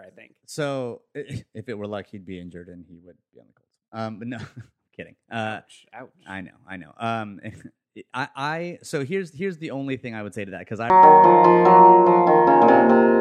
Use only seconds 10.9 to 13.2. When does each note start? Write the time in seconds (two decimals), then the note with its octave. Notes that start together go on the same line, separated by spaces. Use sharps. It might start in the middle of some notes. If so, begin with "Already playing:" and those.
Already playing: F#3
11.03 D#3
11.24 F3
11.44 F3
11.65 F#3
12.06 F3
12.27 D#3
12.47 C#3
12.62 A#2
12.68 C3
12.89 C3